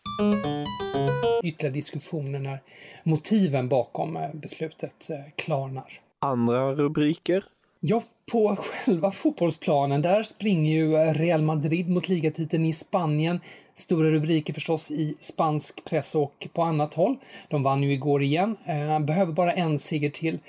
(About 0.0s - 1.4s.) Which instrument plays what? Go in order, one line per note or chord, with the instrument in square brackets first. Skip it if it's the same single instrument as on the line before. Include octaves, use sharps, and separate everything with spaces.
[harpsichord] D6
G#3
C#5
D3
B5
G4
C#3
B4
A#3